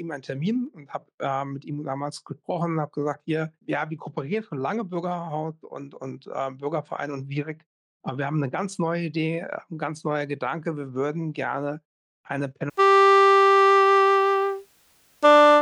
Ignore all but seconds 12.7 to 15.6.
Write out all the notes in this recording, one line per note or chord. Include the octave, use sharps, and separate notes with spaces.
G4
D4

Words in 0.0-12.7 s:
ihm einen Termin und habe äh, mit ihm damals gesprochen und habe gesagt, hier, ja, wir kooperieren schon lange Bürgerhaus und, und äh, Bürgerverein und Virik. Aber wir haben eine ganz neue Idee, ein ganz neuer Gedanke. Wir würden gerne eine Pen